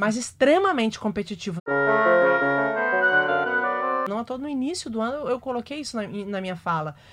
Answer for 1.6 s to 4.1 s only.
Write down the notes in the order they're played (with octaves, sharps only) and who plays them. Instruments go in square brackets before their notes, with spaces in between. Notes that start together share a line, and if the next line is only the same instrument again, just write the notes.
[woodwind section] C#3 A#4
A3
F3
C#3
C#3
A3
B3 C5
F#3
F#5
D3
F#2 F5
B3 F#5
F#3 D5
C4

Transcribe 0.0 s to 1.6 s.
Mas extremamente competitivo.